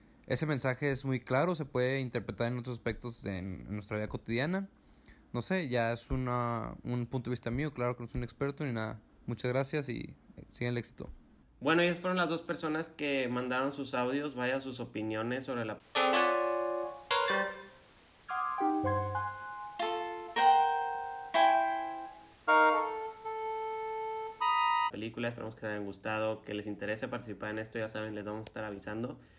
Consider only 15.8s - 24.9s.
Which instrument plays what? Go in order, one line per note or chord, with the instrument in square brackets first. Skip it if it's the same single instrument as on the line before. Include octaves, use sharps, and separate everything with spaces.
[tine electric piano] C4 G#4 A4 D5
F4 C#5 D5 F#5 G#5
A#4 B4 C#5 C6
G3 C5 A6
[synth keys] F#5 C6 D6 D#6 F6 G#6
D#4 G4 F#5 G5
G2 C5 F#5 C6 G#6
G#5 C6 F#6
[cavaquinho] F4 A4
A#4 C5 F#5 G5
E4 C5 G5 G#5
[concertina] D#4 A#4 F5 C#6 F6
A4
A4
A#5 B5 D#6